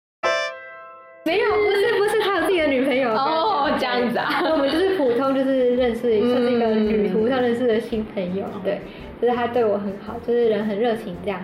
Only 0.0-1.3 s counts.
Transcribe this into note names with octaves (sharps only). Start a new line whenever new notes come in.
C5 D5 E5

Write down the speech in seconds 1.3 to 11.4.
没有，不是，不是，他有自己的女朋友哦，这样子啊。我们就是普通，就是认识，算是一个旅途上认识的新朋友。对，就是他对我很好，就是人很热情这样。